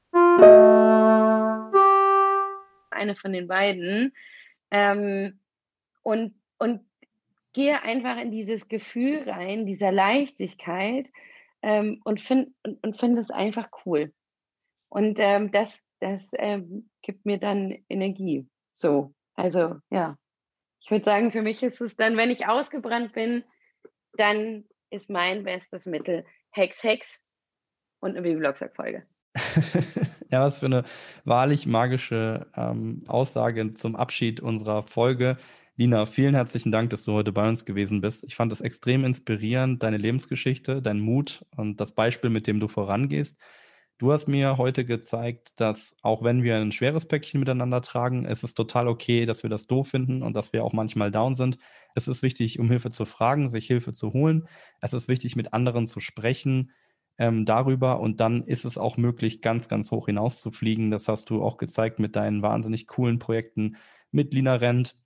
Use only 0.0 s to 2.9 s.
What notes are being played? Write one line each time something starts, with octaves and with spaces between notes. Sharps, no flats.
F4
A3 F#4 D#5
G4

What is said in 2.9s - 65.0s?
eine von den beiden. Ähm, und, und gehe einfach in dieses Gefühl rein, dieser Leichtigkeit ähm, und finde und, und find es einfach cool. Und ähm, das, das ähm, gibt mir dann Energie. So. Also ja, ich würde sagen, für mich ist es dann, wenn ich ausgebrannt bin, dann ist mein bestes Mittel Hex Hex und eine Bibelblogsack-Folge. ja, was für eine wahrlich magische ähm, Aussage zum Abschied unserer Folge. Lina, vielen herzlichen Dank, dass du heute bei uns gewesen bist. Ich fand es extrem inspirierend, deine Lebensgeschichte, dein Mut und das Beispiel, mit dem du vorangehst. Du hast mir heute gezeigt, dass auch wenn wir ein schweres Päckchen miteinander tragen, es ist total okay, dass wir das doof finden und dass wir auch manchmal down sind. Es ist wichtig, um Hilfe zu fragen, sich Hilfe zu holen. Es ist wichtig, mit anderen zu sprechen ähm, darüber und dann ist es auch möglich, ganz, ganz hoch hinaus zu fliegen. Das hast du auch gezeigt mit deinen wahnsinnig coolen Projekten mit Lina Rent,